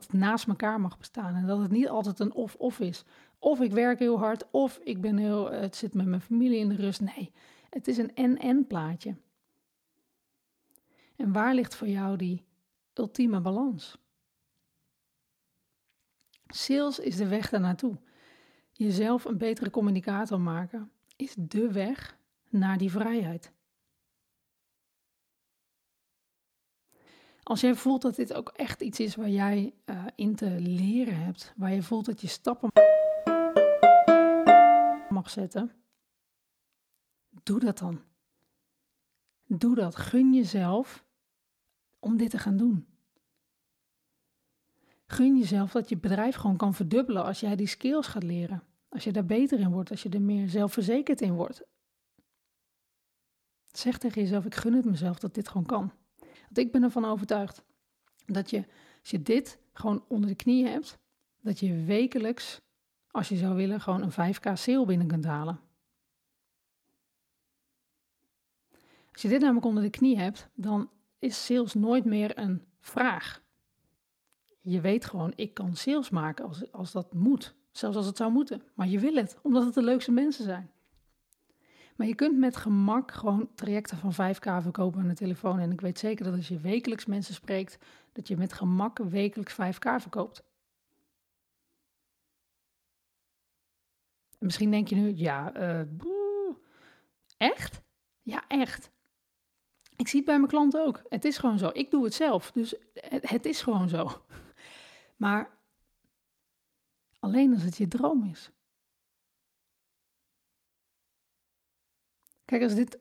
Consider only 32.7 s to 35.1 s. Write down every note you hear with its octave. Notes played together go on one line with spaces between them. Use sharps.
D#5
E4
D5
F5
E4
D4 F5